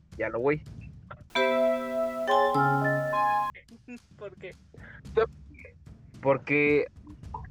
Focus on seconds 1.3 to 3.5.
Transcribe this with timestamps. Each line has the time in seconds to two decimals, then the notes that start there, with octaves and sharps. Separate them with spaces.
1.35 B3 G4 C5 E5
2.28 G#4 C#5 G5 G#5 C6 A6
2.55 C#3 G#5 E6 F6
2.81 D#5 A6
3.13 G#5 C6